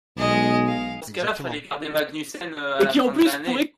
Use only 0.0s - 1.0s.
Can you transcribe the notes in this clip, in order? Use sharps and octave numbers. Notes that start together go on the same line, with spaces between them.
B1 G#3 D#5
F5